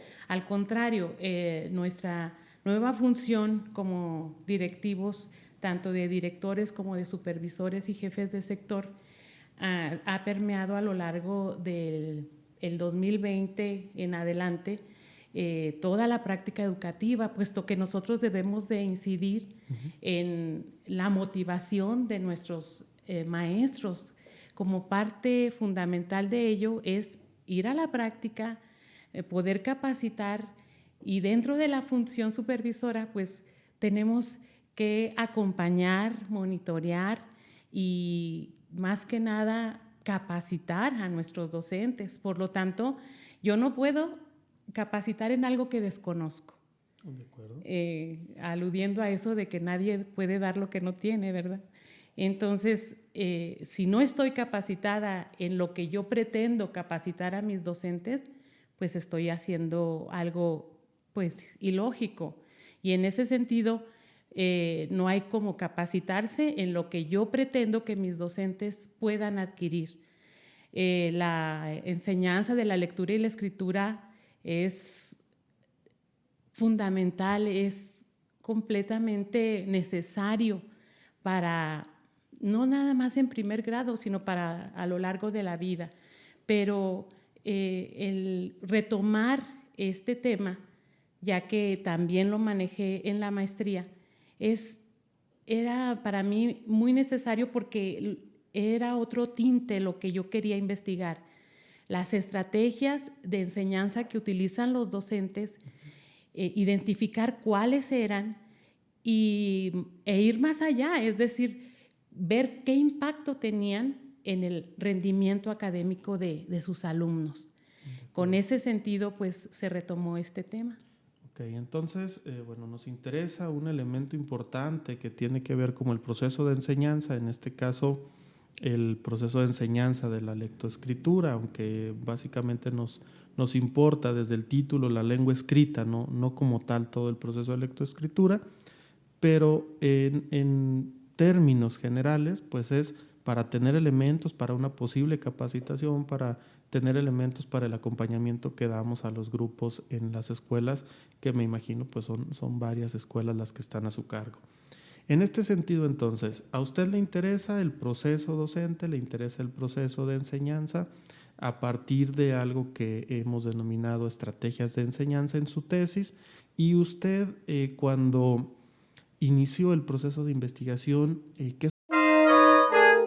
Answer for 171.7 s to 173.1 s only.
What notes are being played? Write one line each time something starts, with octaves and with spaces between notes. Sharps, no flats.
D#4 C5 D#5 F5
B4 C#5 D#5
A3 D4 G4 G#4 A#4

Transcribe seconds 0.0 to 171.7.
Al contrario, eh, nuestra nueva función como directivos, tanto de directores como de supervisores y jefes de sector, ha, permeado a lo largo del 2020 en adelante eh, toda la práctica educativa, puesto que nosotros debemos de incidir en la motivación de nuestros eh, maestros. Como parte fundamental de ello es ir a la práctica, eh, poder capacitar y dentro de la función supervisora, pues tenemos que acompañar, monitorear y más que nada capacitar a nuestros docentes. Por lo tanto, yo no puedo capacitar en algo que desconozco. De acuerdo. Eh, aludiendo a eso de que nadie puede dar lo que no tiene, ¿verdad? Entonces, eh, si no estoy capacitada en lo que yo pretendo capacitar a mis docentes, pues estoy haciendo algo pues ilógico. Y en ese sentido, eh, no hay como capacitarse en lo que yo pretendo que mis docentes puedan adquirir. Eh, la enseñanza de la lectura y la escritura es fundamental, es completamente necesario para, no nada más en primer grado, sino para a lo largo de la vida. Pero eh, el retomar este tema, ya que también lo manejé en la maestría, es, era para mí muy necesario porque era otro tinte lo que yo quería investigar. Las estrategias de enseñanza que utilizan los docentes, eh, identificar cuáles eran y, e ir más allá, es decir, ver qué impacto tenían en el rendimiento académico de, de sus alumnos. Con ese sentido, pues se retomó este tema entonces, eh, bueno, nos interesa un elemento importante que tiene que ver con el proceso de enseñanza, en este caso el proceso de enseñanza de la lectoescritura, aunque básicamente nos, nos importa desde el título la lengua escrita, no, no como tal todo el proceso de lectoescritura, pero en, en términos generales, pues es para tener elementos para una posible capacitación, para tener elementos para el acompañamiento que damos a los grupos en las escuelas, que me imagino pues son, son varias escuelas las que están a su cargo. En este sentido, entonces, ¿a usted le interesa el proceso docente, le interesa el proceso de enseñanza a partir de algo que hemos denominado estrategias de enseñanza en su tesis? Y usted, eh, cuando inició el proceso de investigación, eh, ¿qué